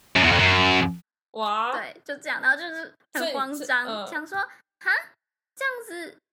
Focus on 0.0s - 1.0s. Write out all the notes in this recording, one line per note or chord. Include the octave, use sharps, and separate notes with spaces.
F#2
E2
F2
F#2